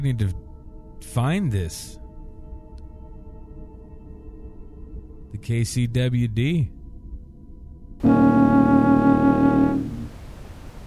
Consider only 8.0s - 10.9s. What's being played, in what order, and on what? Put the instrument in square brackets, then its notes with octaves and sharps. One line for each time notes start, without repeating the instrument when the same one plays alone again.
[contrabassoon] D#1 [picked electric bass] D2 A#2 A#3 [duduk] C#4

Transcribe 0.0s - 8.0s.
need to find this. The KCWD.